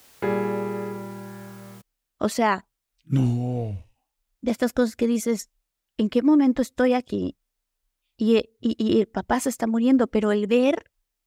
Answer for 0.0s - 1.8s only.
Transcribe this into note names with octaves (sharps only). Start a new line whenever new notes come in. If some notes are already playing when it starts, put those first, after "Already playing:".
A#2 G3 G#4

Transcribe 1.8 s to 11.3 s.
O sea, No. de estas cosas que dices, ¿en qué momento estoy aquí? Y, y, y el papá se está muriendo, pero el ver